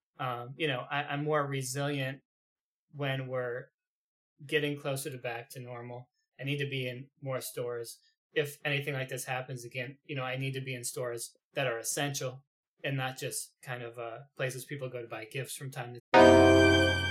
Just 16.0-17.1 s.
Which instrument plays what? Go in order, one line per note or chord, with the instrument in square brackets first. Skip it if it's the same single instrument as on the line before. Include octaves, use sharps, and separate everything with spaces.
[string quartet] F#2 D6 G6 [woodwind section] C3 [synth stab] B3 D#4 [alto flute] E4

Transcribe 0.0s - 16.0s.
um, you know I, I'm more resilient when we're getting closer to back to normal. I need to be in more stores. If anything like this happens again, you know, I need to be in stores that are essential and not just kind of uh, places people go to buy gifts from time to